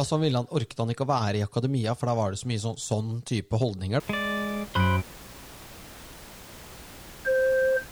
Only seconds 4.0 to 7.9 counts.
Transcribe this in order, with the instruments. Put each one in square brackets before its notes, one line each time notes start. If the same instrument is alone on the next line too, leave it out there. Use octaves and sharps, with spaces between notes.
[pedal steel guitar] G#3 D5
[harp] F#2 D7 [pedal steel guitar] C5 B5 F#6
[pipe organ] C5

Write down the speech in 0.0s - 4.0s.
Altså han Orket han ikke å være i akademia, for da var det så mye sånn, sånn type holdninger.